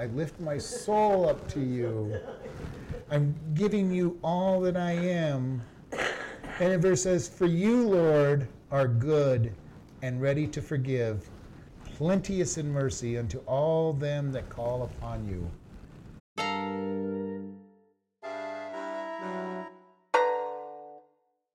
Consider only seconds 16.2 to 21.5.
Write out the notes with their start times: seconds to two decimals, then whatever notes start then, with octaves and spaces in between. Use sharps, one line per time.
16.38 G2 A4 A#4 F5 A#5
18.23 G2 G#4 E5 F5 A5
18.73 G2 E4 A#5
19.21 G2 F#3
20.14 D3 B4 A#5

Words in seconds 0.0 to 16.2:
I lift my soul up to you. I'm giving you all that I am. And in verse says, For you, Lord, are good and ready to forgive, plenteous in mercy unto all them that call upon you.